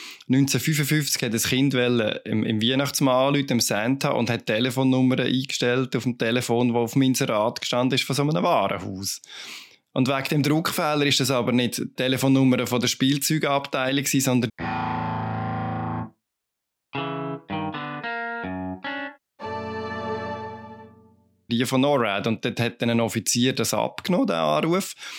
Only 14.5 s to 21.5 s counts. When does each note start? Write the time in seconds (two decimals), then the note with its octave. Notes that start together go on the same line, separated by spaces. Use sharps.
14.60 E2 A2
16.95 C#3 E3
17.50 G2 D#3
17.74 D3 B3
18.04 A#3
18.44 F#2
18.84 C#4 D4
19.40 F#2 A#2 A3 D5 A5